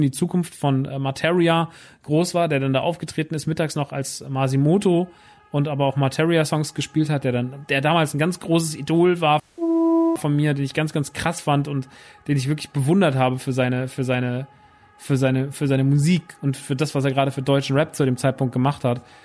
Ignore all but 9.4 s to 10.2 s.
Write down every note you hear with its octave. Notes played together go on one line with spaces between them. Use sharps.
E4